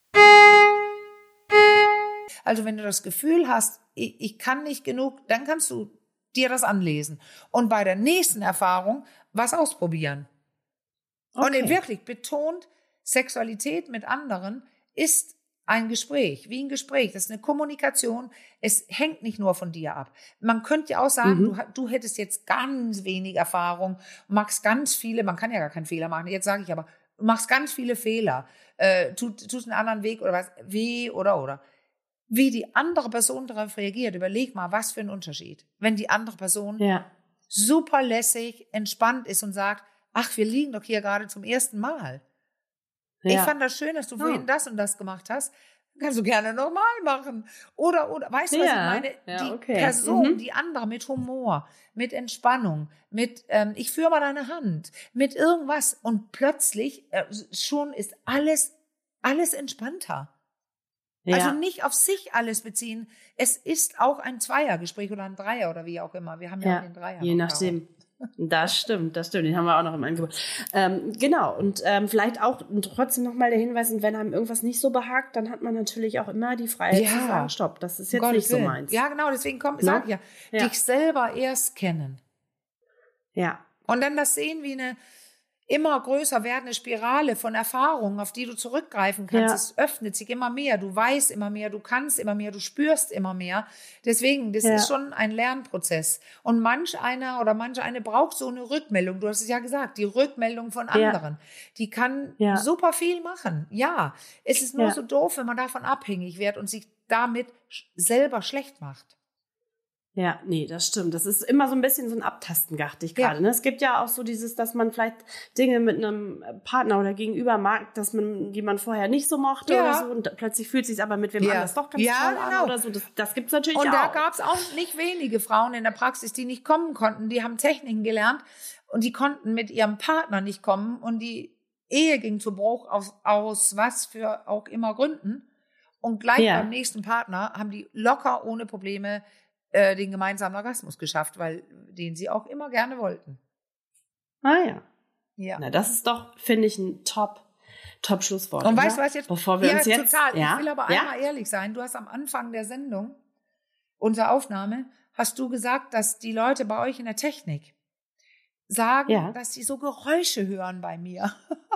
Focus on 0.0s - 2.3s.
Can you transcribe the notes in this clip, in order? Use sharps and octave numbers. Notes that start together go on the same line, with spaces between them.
G#4
G#4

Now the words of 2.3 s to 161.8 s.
Also wenn du das Gefühl hast, ich, ich kann nicht genug, dann kannst du dir das anlesen. Und bei der nächsten Erfahrung was ausprobieren. Okay. Und wirklich betont Sexualität mit anderen ist ein Gespräch, wie ein Gespräch. Das ist eine Kommunikation. Es hängt nicht nur von dir ab. Man könnte ja auch sagen, mhm. du, du hättest jetzt ganz wenig Erfahrung, machst ganz viele, man kann ja gar keinen Fehler machen. Jetzt sage ich aber, du machst ganz viele Fehler, äh, tut, tust einen anderen Weg oder was, weh oder oder. Wie die andere Person darauf reagiert, überleg mal, was für ein Unterschied. Wenn die andere Person ja. super lässig, entspannt ist und sagt, ach, wir liegen doch hier gerade zum ersten Mal. Ja. Ich fand das schön, dass du vorhin ja. das und das gemacht hast. Kannst du gerne nochmal machen. Oder, oder, weißt du, was ja. ich meine? Die okay. Person, mhm. die andere mit Humor, mit Entspannung, mit, ähm, ich führe mal deine Hand, mit irgendwas. Und plötzlich, äh, schon ist alles, alles entspannter. Ja. Also nicht auf sich alles beziehen. Es ist auch ein Zweiergespräch oder ein Dreier oder wie auch immer. Wir haben ja, ja den Dreier. Je nachdem. Das stimmt, das stimmt. Den haben wir auch noch im Angebot. Ähm, genau. Und ähm, vielleicht auch trotzdem nochmal der Hinweis, wenn einem irgendwas nicht so behagt, dann hat man natürlich auch immer die Freiheit ja. zu sagen, stopp, das ist jetzt Gott nicht so meins. Ja, genau, deswegen kommt, no? sag ja, ja, dich selber erst kennen. Ja. Und dann das sehen wie eine, immer größer werdende Spirale von Erfahrungen, auf die du zurückgreifen kannst. Ja. Es öffnet sich immer mehr. Du weißt immer mehr, du kannst immer mehr, du spürst immer mehr. Deswegen, das ja. ist schon ein Lernprozess. Und manch einer oder manch eine braucht so eine Rückmeldung. Du hast es ja gesagt, die Rückmeldung von anderen. Ja. Die kann super viel machen. Ja. Es ist nur so doof, wenn man davon abhängig wird und sich damit selber schlecht macht. Ja, nee, das stimmt. Das ist immer so ein bisschen so ein Abtasten, dachte ich gerade. Ja. Ne? Es gibt ja auch so dieses, dass man vielleicht Dinge mit einem Partner oder Gegenüber mag, dass man, die man vorher nicht so mochte ja. oder so, und plötzlich fühlt sich aber mit wem ja. anders doch ganz ja, toll genau. an oder so. Das, das gibt's natürlich und auch. Und da gab's auch nicht wenige Frauen in der Praxis, die nicht kommen konnten. Die haben Techniken gelernt und die konnten mit ihrem Partner nicht kommen und die Ehe ging zu Bruch aus, aus was für auch immer Gründen. Und gleich beim nächsten Partner haben die locker ohne Probleme äh, den gemeinsamen Orgasmus geschafft, weil den sie auch immer gerne wollten. Ah ja. Ja. Na, das ist doch, finde ich, ein Top, Top Schlusswort. Und weißt du was jetzt? Bevor wir ja, uns jetzt, total. Ja? Ich will aber ja? einmal ehrlich sein. Du hast am Anfang der Sendung, unserer Aufnahme, hast du gesagt, dass die Leute bei euch in der Technik sagen, ja. dass sie so Geräusche hören bei mir.